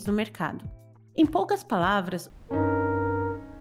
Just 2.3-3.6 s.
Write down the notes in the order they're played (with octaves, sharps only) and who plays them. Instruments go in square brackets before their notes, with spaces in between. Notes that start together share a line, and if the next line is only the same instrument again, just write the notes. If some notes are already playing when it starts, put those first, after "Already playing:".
[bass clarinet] G2 [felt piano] C#4 D#4 [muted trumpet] A#4